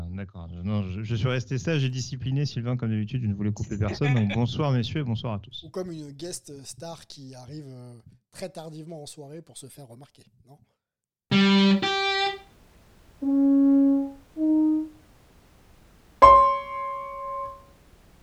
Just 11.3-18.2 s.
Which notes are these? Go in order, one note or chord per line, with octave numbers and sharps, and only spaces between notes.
G3
G4
C#4
D#4
C#5 C6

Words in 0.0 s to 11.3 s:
bien. D'accord. Non, je, je, suis resté sage et discipliné, Sylvain, comme d'habitude. Je ne voulais couper personne. Donc bonsoir, messieurs, et bonsoir à tous. Ou comme une guest star qui arrive très tardivement en soirée pour se faire remarquer, non?